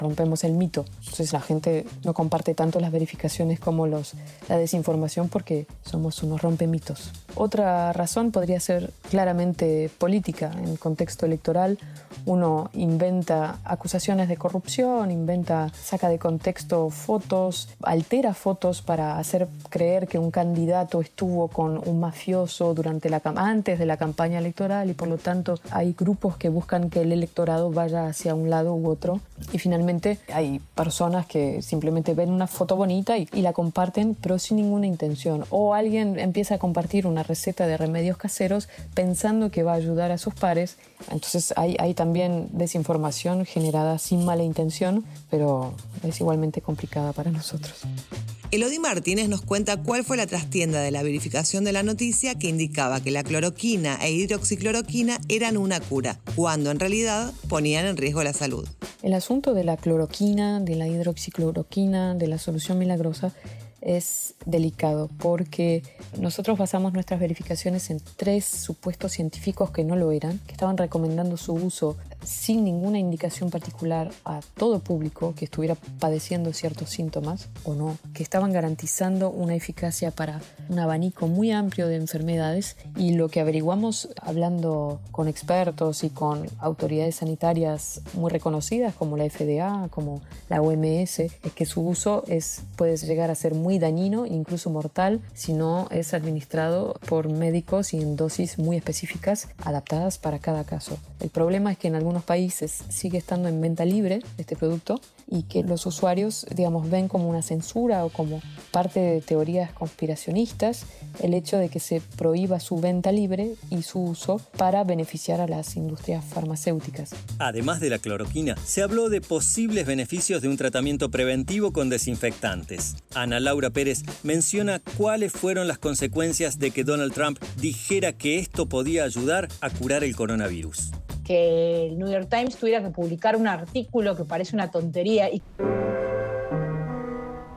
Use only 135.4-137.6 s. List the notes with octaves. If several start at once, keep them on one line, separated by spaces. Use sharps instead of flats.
A2 G3 C5
D#3
B3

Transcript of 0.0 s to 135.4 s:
rompemos el mito. Entonces la gente no comparte tanto las verificaciones como los, la desinformación porque somos unos rompemitos. Otra razón podría ser claramente política. En contexto electoral uno inventa acusaciones de corrupción, inventa, saca de contexto fotos, altera fotos para hacer creer que un candidato estuvo con un mafioso durante la antes de la campaña electoral y por lo tanto hay grupos que buscan que el electorado vaya hacia un lado u otro y finalmente hay personas que simplemente ven una foto bonita y, y la comparten pero sin ninguna intención o alguien empieza a compartir una receta de remedios caseros pensando que va a ayudar a sus pares entonces hay, hay también desinformación generada sin mala intención pero es igualmente complicada para nosotros. Elodie Martínez nos cuenta cuál fue la trastienda de la verificación de la noticia que indicaba que la cloroquina e hidroxicloroquina eran una cura, cuando en realidad ponían en riesgo la salud. El asunto de la cloroquina, de la hidroxicloroquina, de la solución milagrosa es delicado porque nosotros basamos nuestras verificaciones en tres supuestos científicos que no lo eran, que estaban recomendando su uso sin ninguna indicación particular a todo público que estuviera padeciendo ciertos síntomas o no, que estaban garantizando una eficacia para un abanico muy amplio de enfermedades. Y lo que averiguamos hablando con expertos y con autoridades sanitarias muy reconocidas como la FDA, como la OMS, es que su uso es, puede llegar a ser muy dañino, incluso mortal, si no es administrado por médicos y en dosis muy específicas adaptadas para cada caso. El problema es que en algunos países sigue estando en venta libre este producto y que los usuarios, digamos, ven como una censura o como parte de teorías conspiracionistas el hecho de que se prohíba su venta libre y su uso para beneficiar a las industrias farmacéuticas. Además de la cloroquina, se habló de posibles beneficios de un tratamiento preventivo con desinfectantes. Ana Laura Pérez menciona cuáles fueron las consecuencias de que Donald Trump dijera que esto podía ayudar a curar el coronavirus que el New York Times tuviera que publicar un artículo que parece una tontería y